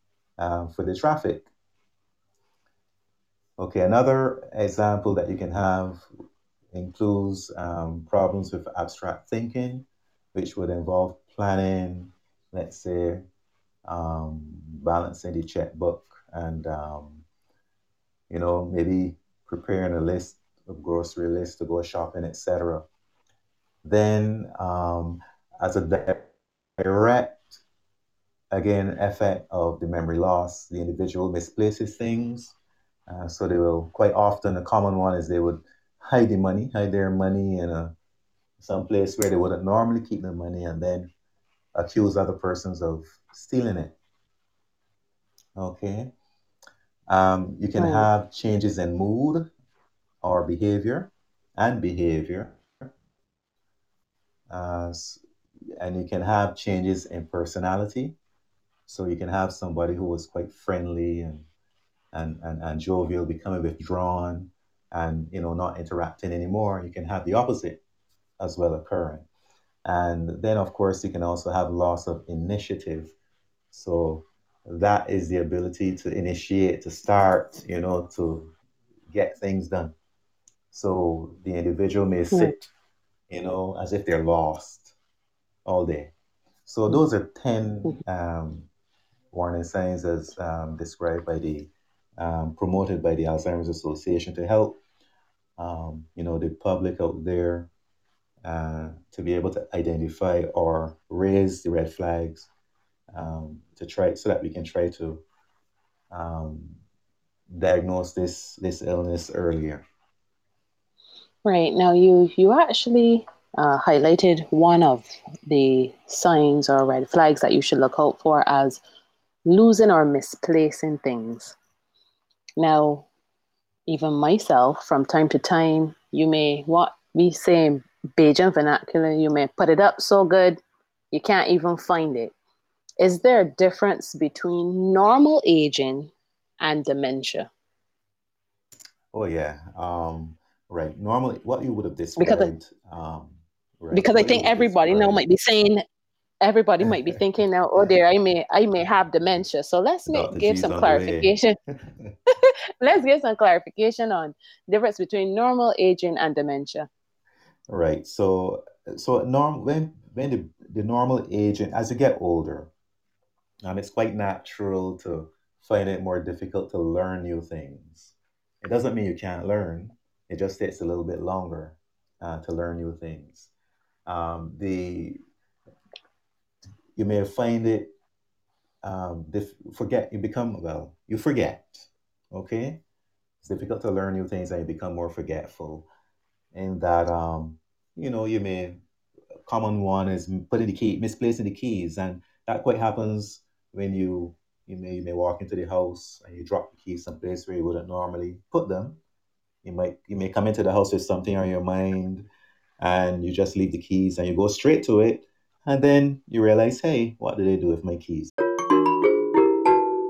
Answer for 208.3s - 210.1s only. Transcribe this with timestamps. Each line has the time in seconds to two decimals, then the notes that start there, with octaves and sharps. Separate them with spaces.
208.38 F4 A#4 C#5
208.59 C#6
208.70 D4 F#4 A#4 C6
208.86 B5
209.02 F4 G#4 C5
209.34 E4 G4 A#4
209.65 F#4 B4 A5